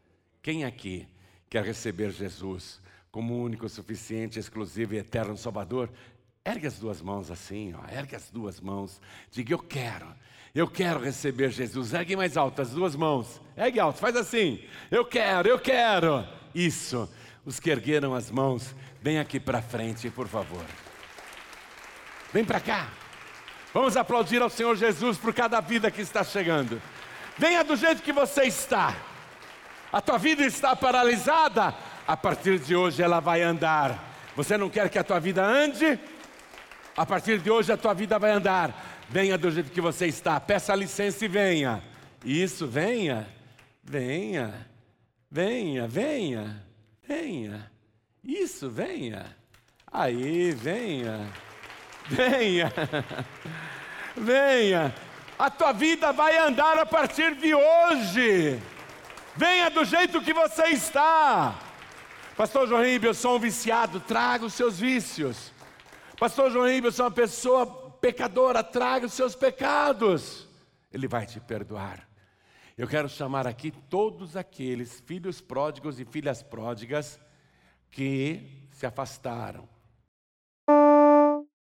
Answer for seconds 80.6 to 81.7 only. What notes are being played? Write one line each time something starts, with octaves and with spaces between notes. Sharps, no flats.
D4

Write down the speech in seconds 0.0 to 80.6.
Quem aqui quer receber Jesus como único, suficiente, exclusivo e eterno Salvador? Ergue as duas mãos assim, ó, ergue as duas mãos. Diga, eu quero, eu quero receber Jesus. Ergue mais alto as duas mãos. Ergue alto, faz assim. Eu quero, eu quero. Isso. Os que ergueram as mãos, vem aqui para frente, por favor. Vem para cá. Vamos aplaudir ao Senhor Jesus por cada vida que está chegando. Venha do jeito que você está. A tua vida está paralisada. A partir de hoje ela vai andar. Você não quer que a tua vida ande? A partir de hoje a tua vida vai andar. Venha do jeito que você está. Peça licença e venha. Isso, venha. Venha. Venha, venha. Venha. Isso, venha. Aí, venha. Venha. Venha. A tua vida vai andar a partir de hoje. Venha do jeito que você está. Pastor João Ribeiro, eu sou um viciado. Traga os seus vícios. Pastor João Ribeiro, eu sou uma pessoa pecadora, traga os seus pecados. Ele vai te perdoar. Eu quero chamar aqui todos aqueles filhos pródigos e filhas pródigas, que se afastaram.